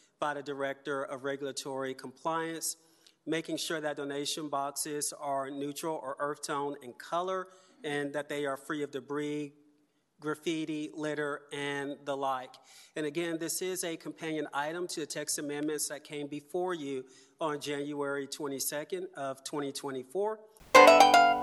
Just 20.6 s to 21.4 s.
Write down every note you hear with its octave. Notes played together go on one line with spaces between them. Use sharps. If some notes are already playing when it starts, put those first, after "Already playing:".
D3 G3 B3 D4 C5
E5
G5
F5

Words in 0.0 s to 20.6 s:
by the Director of Regulatory Compliance making sure that donation boxes are neutral or earth tone in color and that they are free of debris, graffiti, litter, and the like. And again, this is a companion item to the text amendments that came before you on January 22nd of 2024